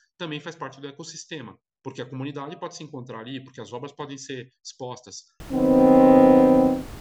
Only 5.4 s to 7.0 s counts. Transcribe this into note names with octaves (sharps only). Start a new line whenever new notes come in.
D#3 F#3 B3 C4